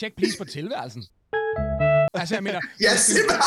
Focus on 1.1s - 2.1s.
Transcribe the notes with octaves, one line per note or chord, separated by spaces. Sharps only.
A4 G#5 G#6
C#2 E5
D3 E5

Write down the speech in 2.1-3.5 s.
Altså, jeg mener, Ja, det, det,